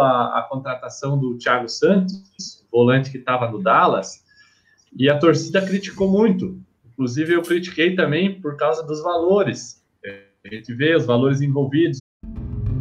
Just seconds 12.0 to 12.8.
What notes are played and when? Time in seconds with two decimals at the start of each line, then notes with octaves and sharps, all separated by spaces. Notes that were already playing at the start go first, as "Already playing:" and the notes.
12.23 A3
12.36 B1 E2
12.52 G#2
12.66 C#2 C3